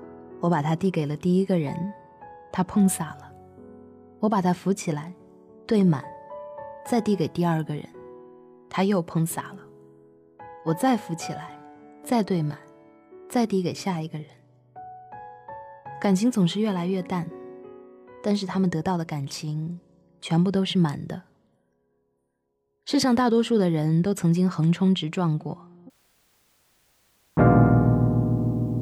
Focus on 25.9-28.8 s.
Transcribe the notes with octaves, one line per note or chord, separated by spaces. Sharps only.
A#1 D#2 B2 G#3 D5 F5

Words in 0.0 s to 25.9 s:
我把它递给了第一个人，他碰洒了；我把它扶起来，兑满，再递给第二个人，他又碰洒了；我再扶起来。再兑满，再递给下一个人。感情总是越来越淡，但是他们得到的感情全部都是满的。世上大多数的人都曾经横冲直撞过，